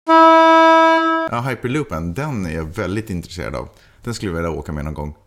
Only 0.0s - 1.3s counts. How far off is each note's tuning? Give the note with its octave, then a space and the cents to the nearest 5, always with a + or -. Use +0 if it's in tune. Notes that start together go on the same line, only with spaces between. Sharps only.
E4 -20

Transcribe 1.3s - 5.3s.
Ja, hyperloopen. Den är jag väldigt intresserad av. Den skulle jag vilja åka med någon gång.